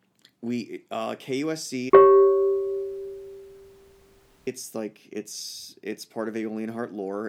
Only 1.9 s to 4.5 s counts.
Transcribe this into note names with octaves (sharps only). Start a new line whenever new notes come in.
G4 C#5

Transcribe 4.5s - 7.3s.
It's like it's it's part of Aeolian Heart lore.